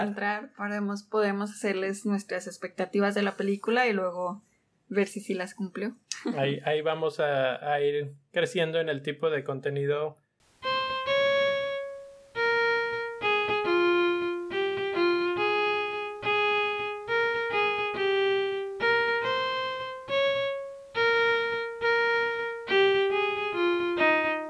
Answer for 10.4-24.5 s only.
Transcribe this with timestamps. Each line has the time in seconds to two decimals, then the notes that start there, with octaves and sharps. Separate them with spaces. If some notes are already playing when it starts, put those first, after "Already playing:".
10.64 C5
11.07 C#5
12.36 A#4
13.22 G#4
13.65 F4
14.51 G4
14.94 F4
15.37 G#4
16.23 G#4
17.09 A#4
17.52 G#4
17.95 G4
18.81 A#4
19.23 C5
20.10 C#5
20.96 A#4
21.82 A#4
22.68 G4
23.11 G#4
23.54 F4
23.97 D#4